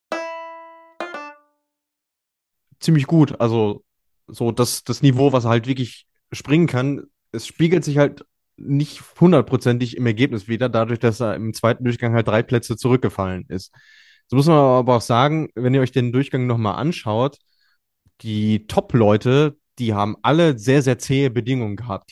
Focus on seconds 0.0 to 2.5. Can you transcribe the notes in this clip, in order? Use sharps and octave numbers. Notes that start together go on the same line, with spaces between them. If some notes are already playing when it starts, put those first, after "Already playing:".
E4
F4
D4